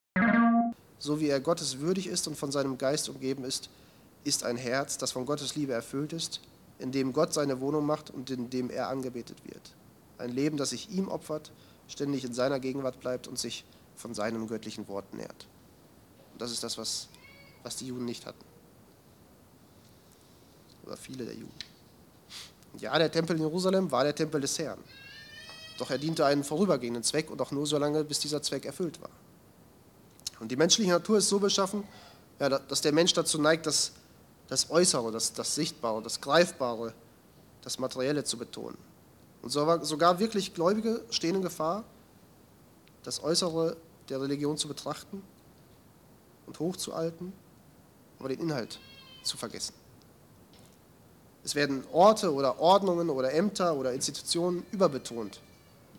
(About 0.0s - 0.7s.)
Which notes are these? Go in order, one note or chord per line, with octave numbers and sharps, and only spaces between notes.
F#3
A#3
G#3
A#3